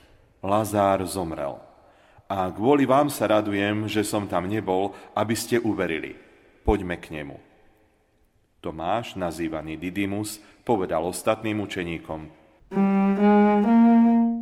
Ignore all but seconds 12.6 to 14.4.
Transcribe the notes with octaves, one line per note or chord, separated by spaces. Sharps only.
G3
G#3
A#3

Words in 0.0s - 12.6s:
Lazár zomrel a kvôli vám sa radujem, že som tam nebol, aby ste uverili. Poďme k nemu. Tomáš, nazývaný Didymus, povedal ostatným učeníkom,